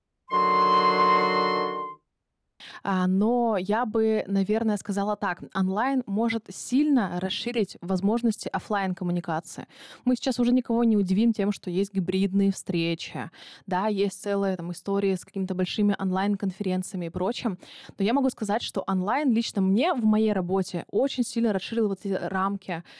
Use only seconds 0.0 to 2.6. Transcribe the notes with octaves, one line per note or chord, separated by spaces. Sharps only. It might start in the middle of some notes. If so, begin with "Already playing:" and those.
D3 D#3 F#3 F#4 C6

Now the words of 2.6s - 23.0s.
а, но я бы, наверное, сказала так. Онлайн может сильно расширить возможности офлайн коммуникации. Мы сейчас уже никого не удивим тем, что есть гибридные встречи, да, есть целая там история с какими-то большими онлайн-конференциями и прочим. Но я могу сказать, что онлайн лично мне в моей работе очень сильно расширил вот эти рамки